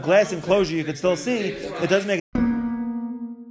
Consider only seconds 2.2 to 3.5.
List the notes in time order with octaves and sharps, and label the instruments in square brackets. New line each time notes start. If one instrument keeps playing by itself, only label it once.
[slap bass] A#3 B3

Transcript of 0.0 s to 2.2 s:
glass enclosure, you can still see. It doesn't make